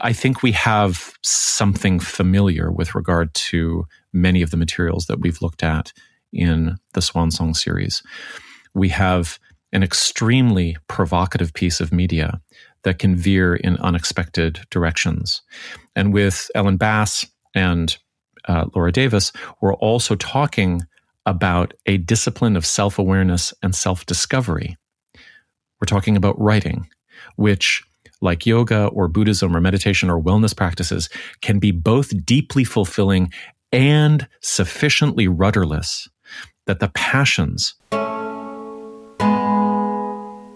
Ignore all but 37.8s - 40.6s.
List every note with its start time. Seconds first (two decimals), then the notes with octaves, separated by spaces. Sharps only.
37.92 A3 C#4
39.20 G#3 B3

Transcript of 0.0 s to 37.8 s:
I think we have something familiar with regard to many of the materials that we've looked at in the Swan Song series. We have an extremely provocative piece of media that can veer in unexpected directions. And with Ellen Bass and uh, Laura Davis, we're also talking about a discipline of self awareness and self discovery. We're talking about writing, which, like yoga or Buddhism or meditation or wellness practices, can be both deeply fulfilling and sufficiently rudderless that the passions